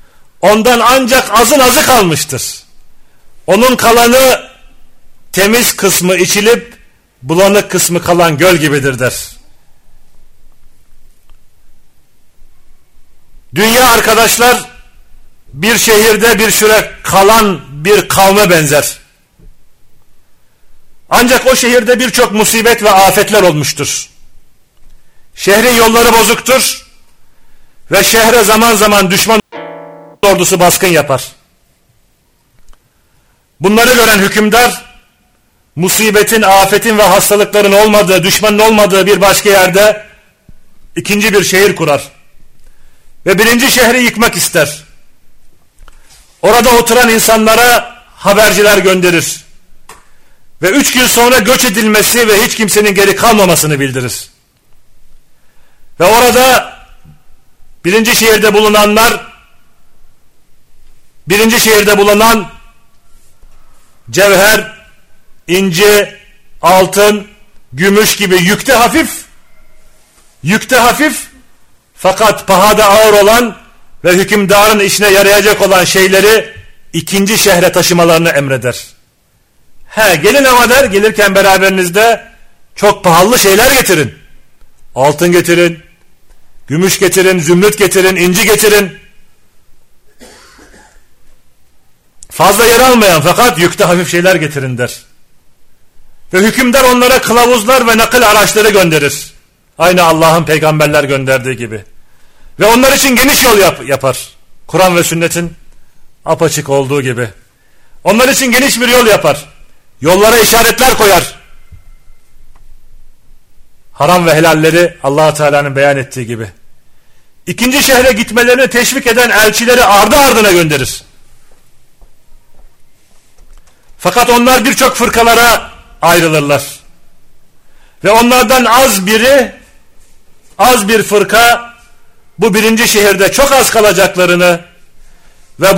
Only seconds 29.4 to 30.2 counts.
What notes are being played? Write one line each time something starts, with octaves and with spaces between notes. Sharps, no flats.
E3 C#4 D4 E4 F4 A#4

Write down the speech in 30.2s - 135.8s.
ordusu baskın yapar. Bunları gören hükümdar musibetin, afetin ve hastalıkların olmadığı, düşmanın olmadığı bir başka yerde ikinci bir şehir kurar. Ve birinci şehri yıkmak ister. Orada oturan insanlara haberciler gönderir. Ve üç gün sonra göç edilmesi ve hiç kimsenin geri kalmamasını bildirir. Ve orada birinci şehirde bulunanlar birinci şehirde bulunan cevher, inci, altın, gümüş gibi yükte hafif yükte hafif fakat pahada ağır olan ve hükümdarın işine yarayacak olan şeyleri ikinci şehre taşımalarını emreder. He gelin ama der gelirken beraberinizde çok pahalı şeyler getirin. Altın getirin, gümüş getirin, zümrüt getirin, inci getirin. Fazla yer almayan fakat yükte hafif şeyler getirin der. Ve hükümdar onlara kılavuzlar ve nakil araçları gönderir. Aynı Allah'ın peygamberler gönderdiği gibi. Ve onlar için geniş yol yap yapar. Kur'an ve sünnetin apaçık olduğu gibi. Onlar için geniş bir yol yapar. Yollara işaretler koyar. Haram ve helalleri allah Teala'nın beyan ettiği gibi. İkinci şehre gitmelerini teşvik eden elçileri ardı ardına gönderir. Fakat onlar birçok fırkalara ayrılırlar. Ve onlardan az biri, az bir fırka bu birinci şehirde çok az kalacaklarını ve